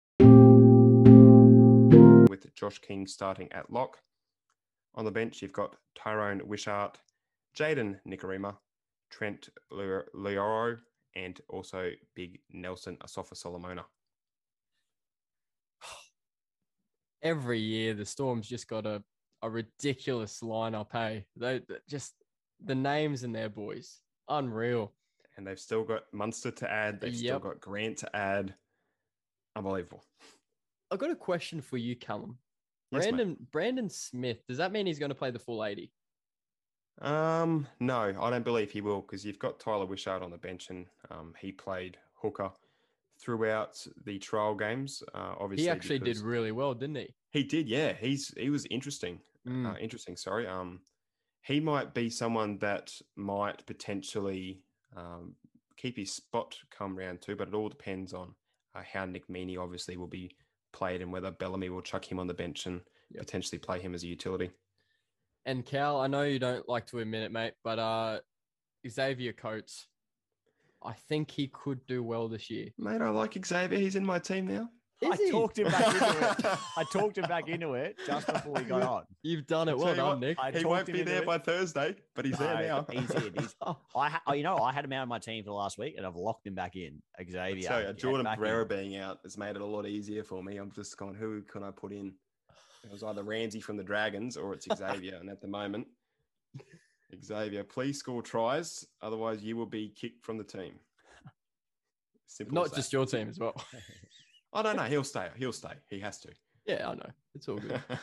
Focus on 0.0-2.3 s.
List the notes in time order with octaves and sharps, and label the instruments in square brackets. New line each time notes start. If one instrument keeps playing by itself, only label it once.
[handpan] A#2 A3 C4 G4
A#2 A3 C4 G4
D#3 A3 C4 F4 A#4